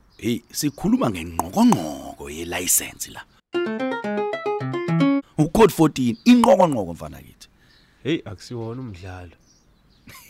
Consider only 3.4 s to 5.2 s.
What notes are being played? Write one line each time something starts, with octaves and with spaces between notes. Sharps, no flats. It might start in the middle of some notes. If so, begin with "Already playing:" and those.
F4
A3
C4
A#4
G#3
G#4
E5
G#4
C3
F4
E3
C#4